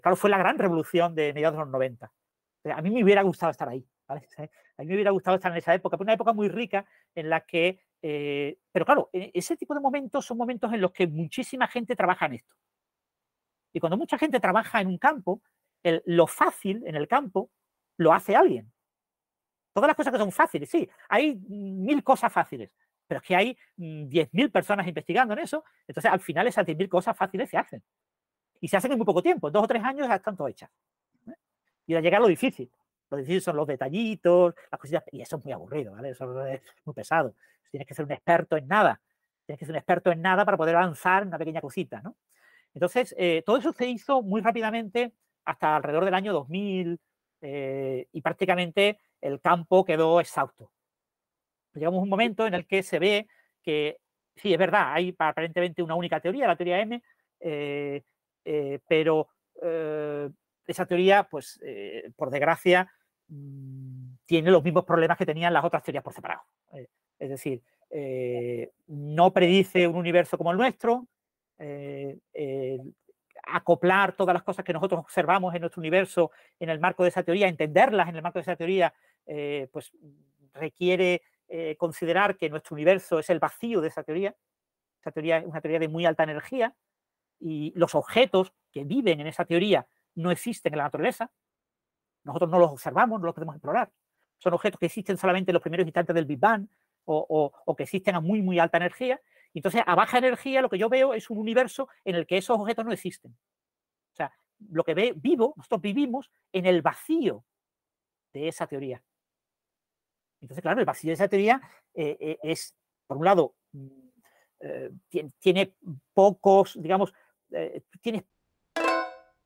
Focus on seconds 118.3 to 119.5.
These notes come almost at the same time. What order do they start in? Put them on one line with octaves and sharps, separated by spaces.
E4 E5 C5 F#5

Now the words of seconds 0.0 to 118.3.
claro, fue la gran revolución de mediados de los 90. A mí me hubiera gustado estar ahí. A mí me hubiera gustado estar en esa época, una época muy rica en la que, eh, pero claro, e, ese tipo de momentos son momentos en los que muchísima gente trabaja en esto. Y cuando mucha gente trabaja en un campo, lo fácil en el campo lo hace alguien. Todas las cosas que son fáciles, sí, hay mil cosas fáciles, pero es que hay mm, diez mil personas investigando en eso, entonces al final esas diez mil cosas fáciles se hacen. Y se hacen en muy poco tiempo, dos o tres años ya están todas hechas. ¿eh? Y a llegar lo difícil. Lo difícil son los detallitos, las cositas, y eso es muy aburrido, ¿vale? Eso es muy pesado. Tienes que ser un experto en nada. Tienes que ser un experto en nada para poder avanzar en una pequeña cosita, ¿no? Entonces, eh, todo eso se hizo muy rápidamente hasta alrededor del año 2000 eh, y prácticamente el campo quedó exhausto. Llegamos a un momento en el que se ve que, sí, es verdad, hay aparentemente una única teoría, la teoría M, eh, pero esa teoría, pues, por desgracia, tiene los mismos problemas que tenían las otras teorías por separado. es decir, no predice un universo como el nuestro, eh, acoplar todas las cosas que nosotros observamos en nuestro universo en el marco de esa teoría, entenderlas en el marco de esa teoría, eh, pues requiere eh, considerar que nuestro universo es el vacío de esa teoría. Esa teoría es una teoría de muy alta energía y los objetos que viven en esa teoría no existen en la naturaleza. Nosotros no los observamos, no los podemos explorar. Son objetos que existen solamente en los primeros instantes del Big Bang o, que existen a muy, muy alta energía entonces, a baja energía, lo que yo veo es un universo en el que esos objetos no existen. O sea, lo que ve vivo, nosotros vivimos en el vacío de esa teoría. Entonces, claro, el vacío de esa teoría eh, eh, es, por un lado, mm, eh, tiene, pocos, digamos, tienes